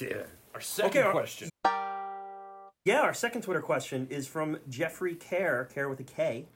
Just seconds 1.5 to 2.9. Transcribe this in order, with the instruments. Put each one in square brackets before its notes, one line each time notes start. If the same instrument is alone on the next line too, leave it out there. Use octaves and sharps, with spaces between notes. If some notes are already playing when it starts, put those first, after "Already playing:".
[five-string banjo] G3 G4 A#4 D5 G5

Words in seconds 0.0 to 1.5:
yeah. Our second Okay, our- question.